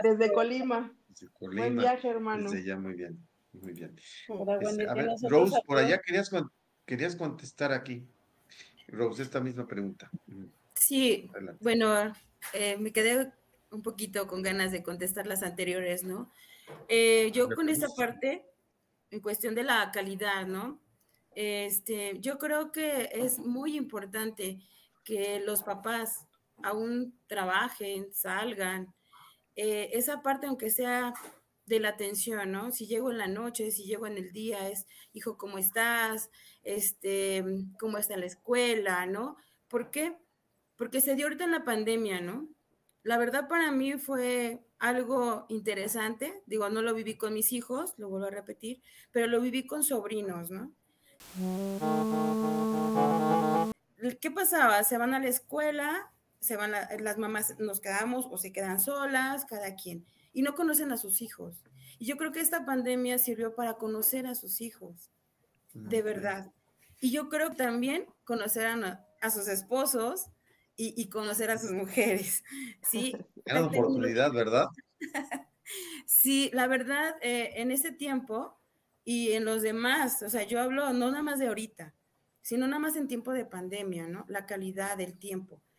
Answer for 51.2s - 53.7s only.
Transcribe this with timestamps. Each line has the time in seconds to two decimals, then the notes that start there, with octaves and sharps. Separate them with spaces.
51.34 F#3
51.57 G3
51.80 D#3 A3
52.11 D#3
52.42 D#3
52.72 D#3
52.94 D3 E3
53.10 E3
53.18 D#3
53.29 E3
53.40 D#3
53.53 E3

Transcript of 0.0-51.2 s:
desde Colima. Desde Colima. Buen viaje, hermano. Desde ya, muy bien. Muy bien. a ver, Rose, por allá querías, querías contestar aquí. Rose, esta misma pregunta. Sí, bueno, eh, me quedé un poquito con ganas de contestar las anteriores, ¿no? Eh, yo con esta parte, en cuestión de la calidad, ¿no? Este, yo creo que es muy importante que los papás aún trabajen, salgan. Eh, esa parte, aunque sea de la atención, ¿no? Si llego en la noche, si llego en el día, es, hijo, ¿cómo estás? Este, ¿cómo está la escuela, no? ¿Por qué? Porque se dio ahorita en la pandemia, ¿no? La verdad para mí fue algo interesante, digo, no lo viví con mis hijos, lo vuelvo a repetir, pero lo viví con sobrinos, ¿no?